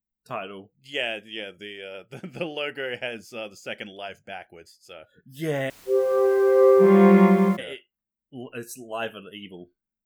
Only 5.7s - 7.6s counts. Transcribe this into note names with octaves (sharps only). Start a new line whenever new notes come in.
G4 C5
F#3 G3 F4